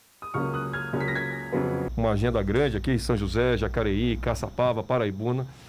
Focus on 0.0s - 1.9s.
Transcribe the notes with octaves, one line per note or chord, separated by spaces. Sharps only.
D#6
C#2 C#3 F#3 A#3 C#4 C#6 F6
D#6 F#6
F6 G#6
C#2 C#3 F#3 A#3 C#4
B6
A#6
G#6 B6
F2 C#3 F#3 B3